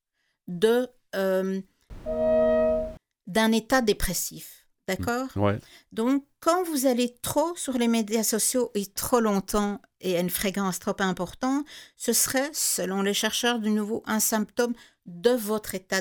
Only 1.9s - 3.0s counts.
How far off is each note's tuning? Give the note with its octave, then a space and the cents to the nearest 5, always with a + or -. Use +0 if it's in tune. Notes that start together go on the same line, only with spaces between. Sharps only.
A#3 +30 D#5 +30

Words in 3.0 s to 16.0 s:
d'un état dépressif. D'accord? Ouais. Donc, quand vous allez trop sur les médias sociaux et trop longtemps et à une fréquence trop importante, ce serait, selon les chercheurs de nouveau, un symptôme de votre état